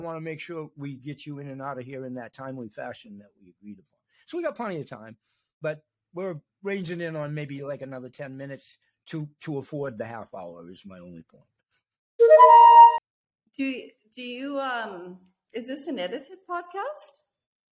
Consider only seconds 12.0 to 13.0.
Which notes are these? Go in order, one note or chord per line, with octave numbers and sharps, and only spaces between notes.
A#4
D#5
B5
A#5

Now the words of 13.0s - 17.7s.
Do do you um is this an edited podcast?